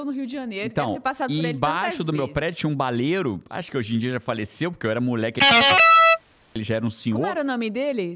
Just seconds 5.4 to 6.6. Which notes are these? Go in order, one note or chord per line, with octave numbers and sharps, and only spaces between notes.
C#4
A#3
C#4
F#4
E5